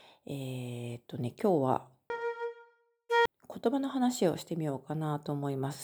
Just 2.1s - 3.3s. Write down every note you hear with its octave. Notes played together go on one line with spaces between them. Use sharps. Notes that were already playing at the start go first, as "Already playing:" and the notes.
Already playing: A#4
A#4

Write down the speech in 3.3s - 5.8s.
言葉の話をしてみようかなと思います。